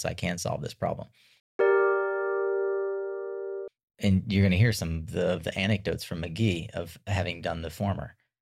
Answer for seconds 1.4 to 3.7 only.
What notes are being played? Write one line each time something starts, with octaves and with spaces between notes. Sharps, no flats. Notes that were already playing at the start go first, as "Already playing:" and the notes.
G4 A#4 D5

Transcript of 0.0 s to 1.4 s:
I can solve this problem,